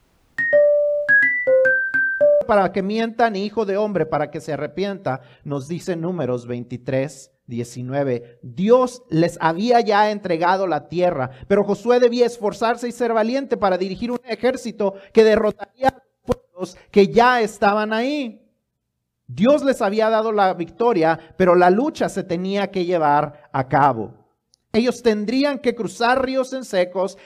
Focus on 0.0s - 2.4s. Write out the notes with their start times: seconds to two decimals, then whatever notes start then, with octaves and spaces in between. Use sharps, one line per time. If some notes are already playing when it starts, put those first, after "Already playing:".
0.38 A#6
0.53 D5
1.09 G#6
1.23 B6
1.47 C5
1.65 G6
1.94 G6
2.21 D5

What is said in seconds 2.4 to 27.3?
para que mienta, ni hijo de hombre para que se arrepienta, nos dice números 23, 19. Dios les había ya entregado la tierra, pero Josué debía esforzarse y ser valiente para dirigir un ejército que derrotaría a los pueblos que ya estaban ahí. Dios les había dado la victoria, pero la lucha se tenía que llevar a cabo. Ellos tendrían que cruzar ríos en secos,